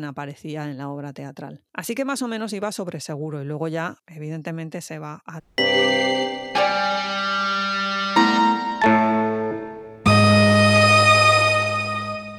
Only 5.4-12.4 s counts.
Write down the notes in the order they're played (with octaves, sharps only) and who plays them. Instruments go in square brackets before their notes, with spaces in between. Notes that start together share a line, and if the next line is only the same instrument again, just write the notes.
[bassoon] G2 [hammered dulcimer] C3 [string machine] G4 C7 [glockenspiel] B6 F#7
[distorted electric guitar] G3 [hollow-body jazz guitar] D5 G5 G#5
[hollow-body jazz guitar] A3 B3 [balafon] E4 [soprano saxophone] A#5
[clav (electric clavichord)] A2 A3 A5
[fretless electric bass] G#2 G#3 [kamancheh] D#5 D#6